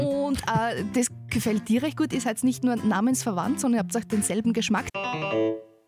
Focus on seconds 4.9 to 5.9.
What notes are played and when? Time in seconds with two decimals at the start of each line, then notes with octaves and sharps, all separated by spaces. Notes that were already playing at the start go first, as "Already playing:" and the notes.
4.95 G3
5.04 B3
5.13 D#3
5.22 G3
5.31 A2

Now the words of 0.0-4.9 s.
Und äh, das gefällt dir recht gut. Ihr seid nicht nur namensverwandt, sondern ihr habt auch denselben Geschmack.